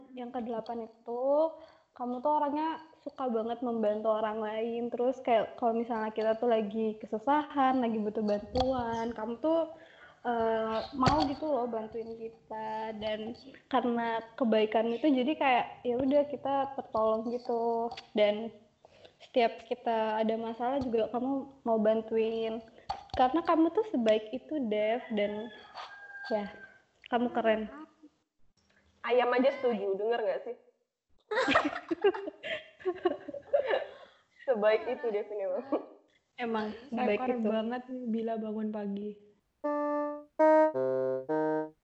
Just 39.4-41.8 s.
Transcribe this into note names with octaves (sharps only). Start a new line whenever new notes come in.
D4
D#4
C3
D#3